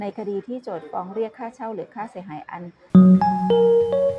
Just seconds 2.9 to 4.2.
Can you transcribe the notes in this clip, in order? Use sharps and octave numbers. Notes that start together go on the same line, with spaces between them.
F#3
G#5
A#4
C#5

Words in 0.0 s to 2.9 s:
ในคดีที่โจทฟ้องเรียกค่าเช่าหรือค่าเสียหายอัน